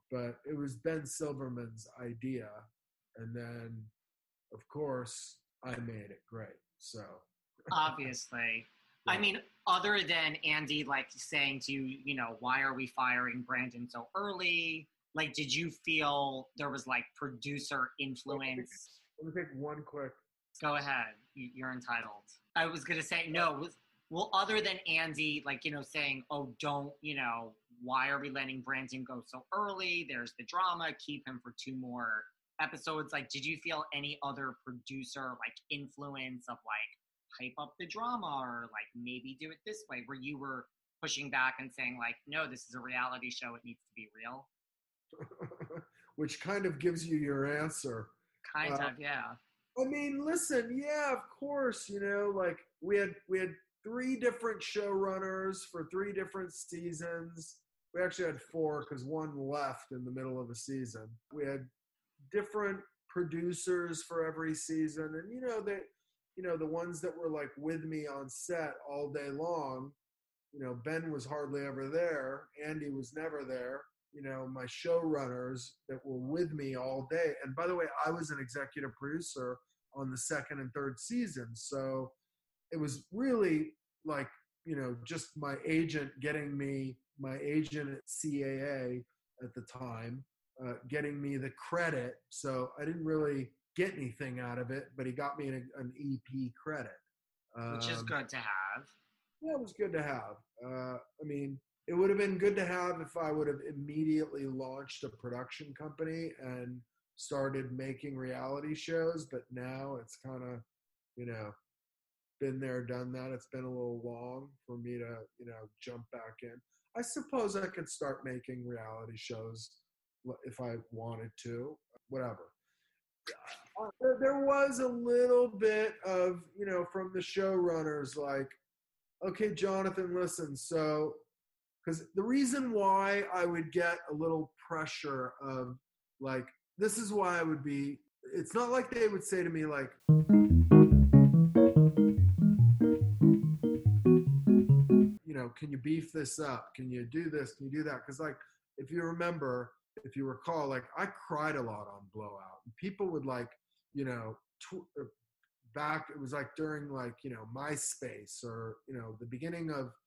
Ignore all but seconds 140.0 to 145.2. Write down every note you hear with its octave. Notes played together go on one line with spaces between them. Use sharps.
D#3
G#3 D#4
E2
D#3 G#3 D#4 F#4
C#2
C#3 G#3 C#4
E3
A#3 E4 A#4 C#5
D#3
G#3 D#4 A#4
F#2
E3 G#3
A#2
A#3 D#4 A#4
G#2
D#3 G#3 C#4 E4
D#3
A#3 D#4 A#4
G#2
E3 B3 F#4
C#3
G#3 B3 F#4
C#3
G#3 B3 F#4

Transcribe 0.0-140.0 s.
But it was Ben Silverman's idea. And then, of course, I made it great. So, Obviously. I mean, other than Andy like saying to you, you know, why are we firing Brandon so early? Like, did you feel there was like producer influence? let me take one quick Go ahead. You- You're entitled. I was gonna say no. Uh, was Well, other than Andy, like, you know, saying, oh, don't, you know, why are we letting Brandon go so early? There's the drama, keep him for two more episodes. Like, did you feel any other producer, like, influence of, like, hype up the drama or, like, maybe do it this way, where you were pushing back and saying, like, no, this is a reality show, it needs to be real? Which kind of gives you your answer. Kind uh, of, yeah. I mean, listen, yeah, of course, you know, like we had we had three different showrunners for three different seasons. We actually had four because one left in the middle of a season. We had different producers for every season, and you know they, you know, the ones that were like with me on set all day long. You know, Ben was hardly ever there. Andy was never there. You know, my showrunners that were with me all day. And by the way, I was an executive producer on the second and third season, so it was really like you know just my agent getting me my agent at CAA at the time uh, getting me the credit. So I didn't really get anything out of it, but he got me an, an EP credit, um, which is um, good to have. Yeah, it was good to have. Uh, I mean, it would have been good to have if I would have immediately launched a production company and started making reality shows. But now it's kind of, you know, been there, done that. It's been a little long for me to, you know, jump back in. I suppose I could start making reality shows if I wanted to, whatever. Uh, there was a little bit of, you know, from the showrunners, like, okay, Jonathan, listen. So, because the reason why I would get a little pressure of, like, this is why I would be it's not like they would say to me like